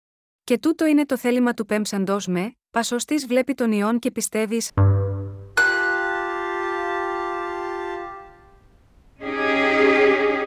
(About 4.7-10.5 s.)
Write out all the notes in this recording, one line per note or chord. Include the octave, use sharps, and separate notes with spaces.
G2
F4 G4 A5 F#6
C#4 D#4 G4 G#4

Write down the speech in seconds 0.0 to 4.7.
Και τούτο είναι το θέλημα του πέμψαντός με, πασοστή βλέπει τον ιόν και πιστεύει εις